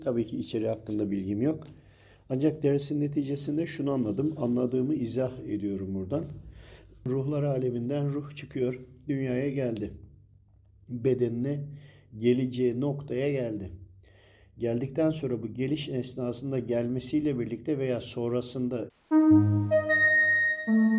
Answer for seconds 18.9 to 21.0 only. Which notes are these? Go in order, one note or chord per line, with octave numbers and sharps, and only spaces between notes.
D#4
G#2
D#5
A#6
A3